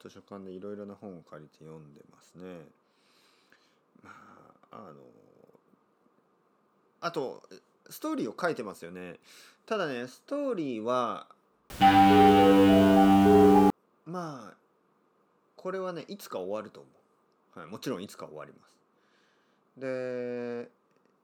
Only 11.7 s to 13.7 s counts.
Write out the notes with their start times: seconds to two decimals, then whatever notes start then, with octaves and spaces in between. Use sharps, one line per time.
11.81 G2 G5
12.10 G#4
12.39 B4
12.68 E5
12.96 G5
13.25 G#4
13.54 G#5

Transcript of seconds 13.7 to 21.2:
まあこれはねいつか終わると思う、はい、もちろんいつか終わります。で